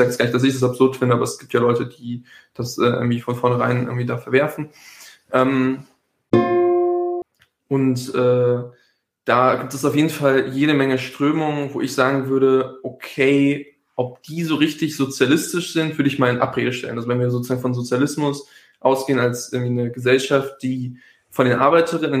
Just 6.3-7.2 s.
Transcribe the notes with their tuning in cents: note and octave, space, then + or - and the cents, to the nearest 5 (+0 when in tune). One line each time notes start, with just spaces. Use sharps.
F4 +15 C5 +45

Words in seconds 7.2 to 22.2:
und äh, da gibt es auf jeden Fall jede Menge Strömungen, wo ich sagen würde, okay, ob die so richtig sozialistisch sind, würde ich mal in Abrede stellen. Also wenn wir sozusagen von Sozialismus ausgehen als irgendwie eine Gesellschaft, die von den Arbeiterinnen,